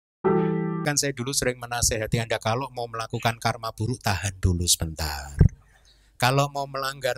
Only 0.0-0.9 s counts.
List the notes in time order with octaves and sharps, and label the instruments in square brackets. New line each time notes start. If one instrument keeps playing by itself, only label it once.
[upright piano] E3 G3 G4 A4